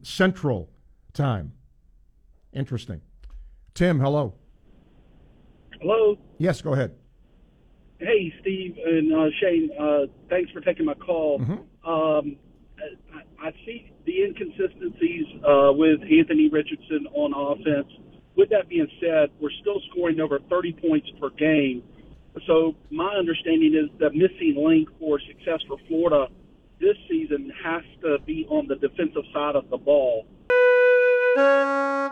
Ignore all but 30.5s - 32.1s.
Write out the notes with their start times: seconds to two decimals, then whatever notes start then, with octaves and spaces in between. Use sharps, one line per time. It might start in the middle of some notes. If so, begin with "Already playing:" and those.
Already playing: B4
31.36 C#4 C#5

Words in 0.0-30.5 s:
Central Time. Interesting. Tim, hello. Hello. Yes, go ahead. Hey, Steve and uh, Shane. Uh, thanks for taking my call. Um, I, I see the inconsistencies uh, with Anthony Richardson on offense. With that being said, we're still scoring over 30 points per game. So my understanding is the missing link for success for Florida this season has to be on the defensive side of the ball.